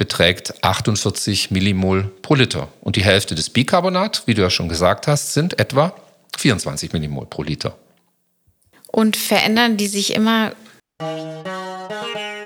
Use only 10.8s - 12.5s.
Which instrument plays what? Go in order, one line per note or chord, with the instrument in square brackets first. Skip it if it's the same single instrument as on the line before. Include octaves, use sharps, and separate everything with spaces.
[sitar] D#3
F#3
G#3
A#3
G#3